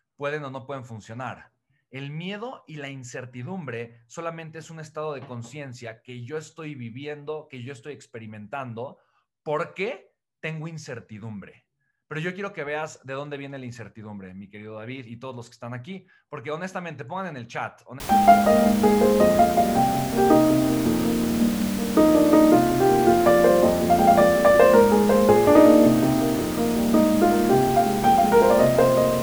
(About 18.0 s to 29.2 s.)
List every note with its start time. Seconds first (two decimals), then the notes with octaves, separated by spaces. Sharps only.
18.09 G#2 G5
18.28 G#2 F5
18.46 A#3 D#5
18.65 G#2
18.83 G#2 G#4
19.01 G#3 C5
19.20 F2 D#5
19.39 F2 F5
19.57 G3 F5
19.75 C3 G5
19.94 C3
20.12 A#3
20.17 G4
20.30 C3 D#4
20.50 C3
20.67 A#3
20.85 F2
21.04 A#3
21.23 G3
21.41 G2
21.60 G2
21.78 A#3
21.96 F2 D#4
22.15 A#3 D4
22.33 G3 D#4
22.52 C3 F4
22.71 C3
22.80 G4
22.88 A#3
23.06 F2 F4
23.26 F2 D5
23.44 G3 C5
23.62 F2 D#5
23.81 F2
23.90 F5
23.99 G#3 G5
24.07 F5
24.17 F2 D5
24.36 F2
24.45 D5
24.54 F3
24.59 C5
24.73 G#2 A#4
24.91 G#2 G#4
25.09 A#3 C5
25.28 A#2 G#4
25.46 A#2 D4
25.55 D#4
25.65 A#3
25.83 C3
26.02 C3
26.20 A#3
26.38 F2
26.58 A#3
26.76 G3
26.94 G#2 D#4
27.12 G#2
27.21 F4
27.31 A#3
27.49 C3 G4
27.67 C3
27.76 F5
27.86 G#3
28.04 F2 G5
28.18 F5
28.23 G#3
28.32 A#4
28.41 F3 C5
28.50 D5
28.59 C3 D#5
28.78 C3 C5
28.96 A#3 D#5